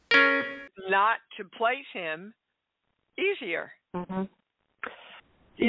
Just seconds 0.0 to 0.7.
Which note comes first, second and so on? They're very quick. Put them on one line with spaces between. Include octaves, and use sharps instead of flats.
A#4 C#4 G#4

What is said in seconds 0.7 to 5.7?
not to place him easier. Mm-hmm. You